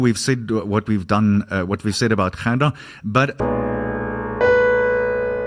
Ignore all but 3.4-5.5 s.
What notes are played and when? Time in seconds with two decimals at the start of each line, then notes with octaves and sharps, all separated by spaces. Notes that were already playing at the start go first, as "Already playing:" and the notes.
Already playing: B1 A#2 G#3 B3
4.41 B4